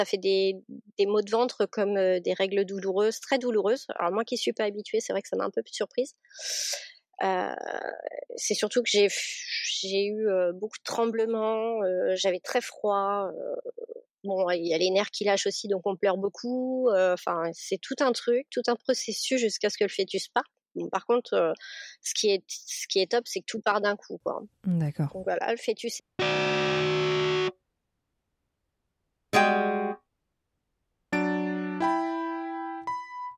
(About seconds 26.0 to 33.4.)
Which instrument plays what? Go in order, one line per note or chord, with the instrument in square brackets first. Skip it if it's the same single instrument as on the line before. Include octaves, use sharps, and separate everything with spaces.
[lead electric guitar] F#4 D5
[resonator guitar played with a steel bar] G3 G#3 F#4 G5
[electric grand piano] F#3 D4 A6 D7
E4 G5 B5
B5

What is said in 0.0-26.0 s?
fait des, des maux de ventre comme euh, des règles douloureuses, très douloureuses. Alors moi qui suis pas habituée, c'est vrai que ça m'a un peu surprise. Euh, c'est surtout que j'ai j'ai eu euh, beaucoup de tremblements, euh, j'avais très froid. bon, il y a les nerfs qui lâchent aussi, donc on pleure beaucoup. Enfin, c'est tout un truc, tout un processus jusqu'à ce que le fœtus parte par contre, euh, ce qui est ce qui est top, c'est que tout part d'un coup, quoi. D'accord. Donc voilà, le fœtus